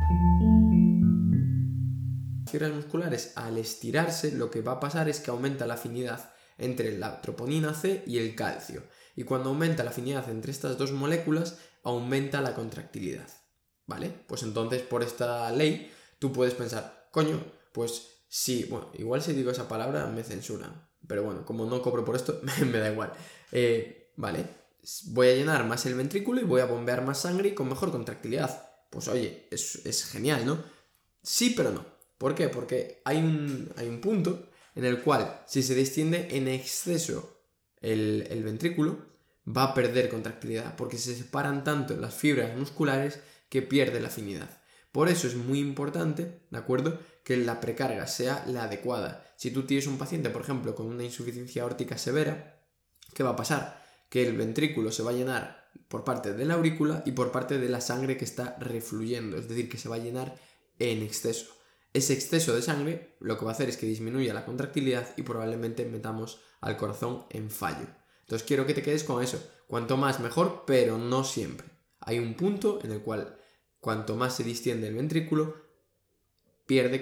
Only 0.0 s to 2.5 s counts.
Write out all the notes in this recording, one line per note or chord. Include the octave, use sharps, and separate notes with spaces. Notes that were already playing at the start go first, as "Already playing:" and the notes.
Already playing: D#2 A5
F3
A3
F3
G2
C3